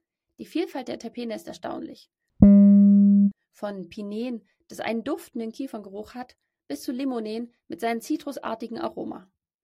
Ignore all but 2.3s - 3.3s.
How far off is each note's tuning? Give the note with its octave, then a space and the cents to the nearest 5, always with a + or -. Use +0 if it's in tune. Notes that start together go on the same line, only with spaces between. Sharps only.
G3 +45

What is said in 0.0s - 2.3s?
Die Vielfalt der Terpene ist erstaunlich.